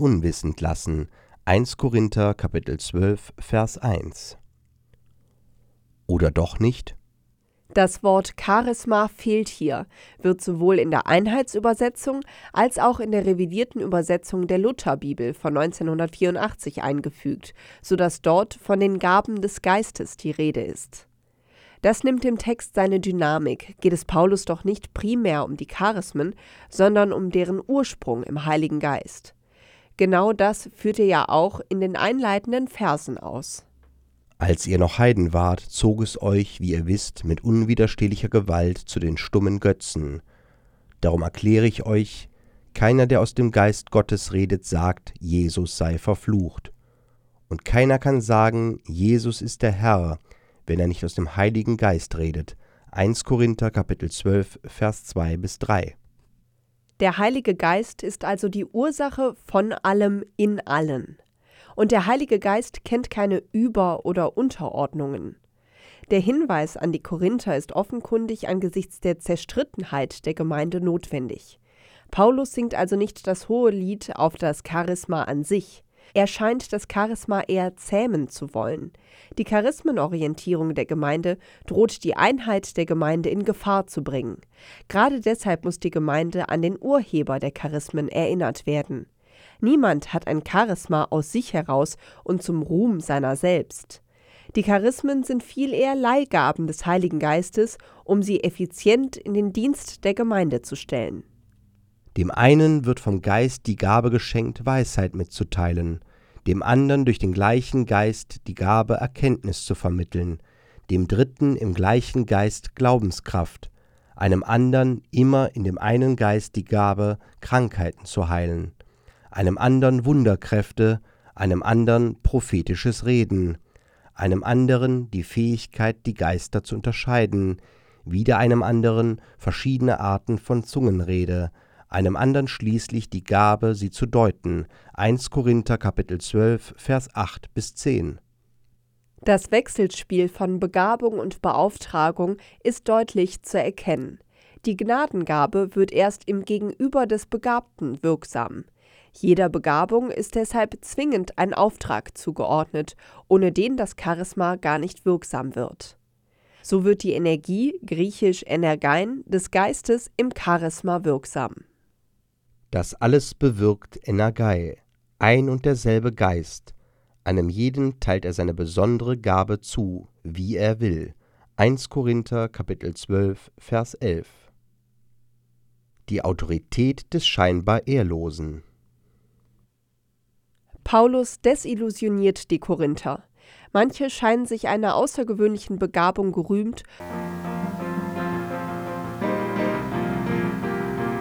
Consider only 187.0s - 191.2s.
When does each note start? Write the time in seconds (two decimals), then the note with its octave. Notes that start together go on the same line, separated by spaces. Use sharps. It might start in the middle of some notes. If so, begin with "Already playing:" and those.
Already playing: F2
187.10 F3 A#3
187.28 F2
187.44 F3 A#3
187.63 G2
187.79 F3 C4 F4
187.97 G2
188.16 F3 C4 F4
188.32 A#2
188.50 F3 C4
188.68 A#2
188.86 F3 C4
189.04 A#2
189.21 G3 A#3 D#4 C5
189.39 A#2
189.56 G3 A#3 D#4 C5
189.74 C2
189.91 A#2 F3 A#3
190.09 C2
190.26 A#2 F3 A#3
190.44 C2
190.62 A#2 A#3 G4
190.80 C2
190.98 A#2 A#3 G4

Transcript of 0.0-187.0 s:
unwissend lassen, 1 Korinther Kapitel 12 Vers 1 Oder doch nicht? Das Wort Charisma fehlt hier, wird sowohl in der Einheitsübersetzung als auch in der revidierten Übersetzung der Lutherbibel von 1984 eingefügt, sodass dort von den Gaben des Geistes die Rede ist. Das nimmt dem Text seine Dynamik, geht es Paulus doch nicht primär um die Charismen, sondern um deren Ursprung im Heiligen Geist. Genau das führt er ja auch in den einleitenden Versen aus. Als ihr noch Heiden wart, zog es euch, wie ihr wisst, mit unwiderstehlicher Gewalt zu den stummen Götzen. Darum erkläre ich euch, keiner, der aus dem Geist Gottes redet, sagt, Jesus sei verflucht. Und keiner kann sagen, Jesus ist der Herr, wenn er nicht aus dem Heiligen Geist redet. 1 Korinther Kapitel 12 Vers 2 bis 3. Der Heilige Geist ist also die Ursache von allem in allen. Und der Heilige Geist kennt keine Über- oder Unterordnungen. Der Hinweis an die Korinther ist offenkundig angesichts der Zerstrittenheit der Gemeinde notwendig. Paulus singt also nicht das hohe Lied auf das Charisma an sich. Er scheint das Charisma eher zähmen zu wollen. Die Charismenorientierung der Gemeinde droht die Einheit der Gemeinde in Gefahr zu bringen. Gerade deshalb muss die Gemeinde an den Urheber der Charismen erinnert werden. Niemand hat ein Charisma aus sich heraus und zum Ruhm seiner selbst. Die Charismen sind viel eher Leihgaben des Heiligen Geistes, um sie effizient in den Dienst der Gemeinde zu stellen. Dem einen wird vom Geist die Gabe geschenkt, Weisheit mitzuteilen, dem anderen durch den gleichen Geist die Gabe, Erkenntnis zu vermitteln, dem dritten im gleichen Geist Glaubenskraft, einem anderen immer in dem einen Geist die Gabe, Krankheiten zu heilen, einem anderen Wunderkräfte, einem anderen prophetisches Reden, einem anderen die Fähigkeit, die Geister zu unterscheiden, wieder einem anderen verschiedene Arten von Zungenrede, einem anderen schließlich die Gabe, sie zu deuten. 1 Korinther Kapitel 12, Vers 8 bis 10. Das Wechselspiel von Begabung und Beauftragung ist deutlich zu erkennen. Die Gnadengabe wird erst im Gegenüber des Begabten wirksam. Jeder Begabung ist deshalb zwingend ein Auftrag zugeordnet, ohne den das Charisma gar nicht wirksam wird. So wird die Energie, griechisch Energein, des Geistes im Charisma wirksam. Das alles bewirkt Energai, ein und derselbe Geist. Einem jeden teilt er seine besondere Gabe zu, wie er will. 1 Korinther Kapitel 12 Vers 11 Die Autorität des scheinbar Ehrlosen Paulus desillusioniert die Korinther. Manche scheinen sich einer außergewöhnlichen Begabung gerühmt